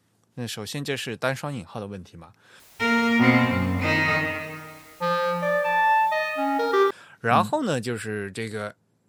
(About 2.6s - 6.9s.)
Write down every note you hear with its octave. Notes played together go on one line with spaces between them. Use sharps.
A#3 A#4
B2 C4
F#2
D#3 D#4
F3
D5
A5
D#5
C#4
A#4
G4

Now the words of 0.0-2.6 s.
那首先这是单双引号的问题嘛。